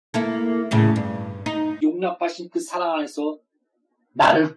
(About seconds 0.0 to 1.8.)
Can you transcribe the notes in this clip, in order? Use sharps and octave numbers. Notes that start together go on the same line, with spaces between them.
A#3 E4 A4
E2 A2 C#3
G2
D#4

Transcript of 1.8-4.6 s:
용납하신 그 사랑 안에서 나를